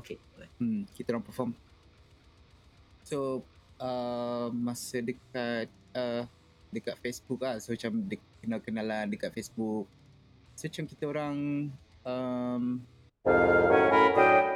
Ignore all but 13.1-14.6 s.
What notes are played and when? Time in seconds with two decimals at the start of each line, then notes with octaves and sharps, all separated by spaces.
13.26 C2 F2 G#2 F5
13.69 F#2 A2 D#3 C#4 F#5
13.90 F#2 A2 C#4 A#4 B5
14.16 A2 F#3 D4 D#5 G5